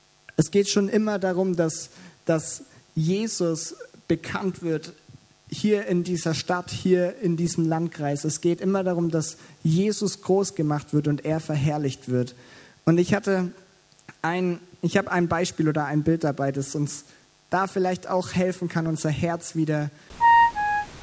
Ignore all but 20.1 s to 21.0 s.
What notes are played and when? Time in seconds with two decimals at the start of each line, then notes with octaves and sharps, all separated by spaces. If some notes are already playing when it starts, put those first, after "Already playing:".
20.21 A#5
20.56 G#5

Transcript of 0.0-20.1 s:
Es geht schon immer darum, dass, dass Jesus bekannt wird hier in dieser Stadt, hier in diesem Landkreis. Es geht immer darum, dass Jesus groß gemacht wird und er verherrlicht wird. Und ich hatte ein, ich habe ein Beispiel oder ein Bild dabei, das uns da vielleicht auch helfen kann, unser Herz wieder